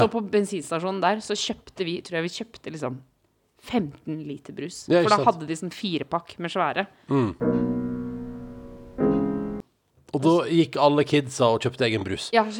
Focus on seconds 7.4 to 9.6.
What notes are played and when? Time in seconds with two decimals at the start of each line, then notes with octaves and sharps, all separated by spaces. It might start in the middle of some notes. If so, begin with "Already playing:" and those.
7.41 B2 F#3 A#3 D#4
8.98 C#3 E3 G#3 C4